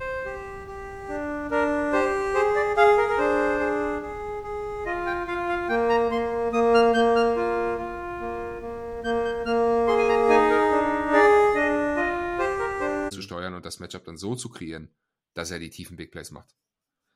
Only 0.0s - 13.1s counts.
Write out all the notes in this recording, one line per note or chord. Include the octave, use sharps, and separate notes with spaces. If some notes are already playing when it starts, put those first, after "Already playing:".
Already playing: C5
G4
G4
D4
D4 A#4
G4 C5
G#4 C5
D5
G#4 F5
A#4
A#4
D4 C5
G#4
G#4
G#4
F4 D#5
G5
F4 F5
F5
A#3 G5
A#5
A#3 C6
A#3 D#6
F6
A#3 G6
F6
F4
F4
A#3
A#3
A#3 G6
G6
A#3 F6
G#4 C6
G#5
A#5
D#4 G#5
A#4
D4
G#4 D5
D4 D#5
F4 D#5
G4 C5
A#4
D4 C5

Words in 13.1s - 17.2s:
zu steuern und das Matchup dann so zu kreieren, dass er die tiefen Big Plays macht.